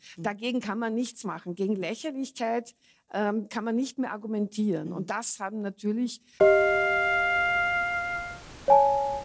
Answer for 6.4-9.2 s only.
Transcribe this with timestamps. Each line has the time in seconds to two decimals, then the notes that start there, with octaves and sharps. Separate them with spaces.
6.41 G4 D#5 F5
8.68 C#5 G#5 A5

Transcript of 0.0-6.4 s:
Mhm. Dagegen kann man nichts machen. Gegen Lächerlichkeit ähm, kann man nicht mehr argumentieren. Mhm. Und das haben natürlich